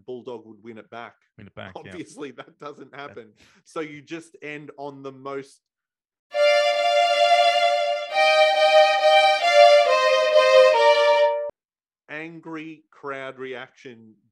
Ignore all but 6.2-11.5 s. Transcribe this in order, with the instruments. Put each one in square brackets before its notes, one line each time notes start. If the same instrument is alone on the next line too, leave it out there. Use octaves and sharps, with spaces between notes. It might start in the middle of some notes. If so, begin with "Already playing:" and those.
[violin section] D5 F5
D5 F5
D#5 G5
D#5 G5
D#5 G5
D5 F5
C5 D#5
C5 D#5
A#4 D5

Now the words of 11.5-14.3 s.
angry crowd reaction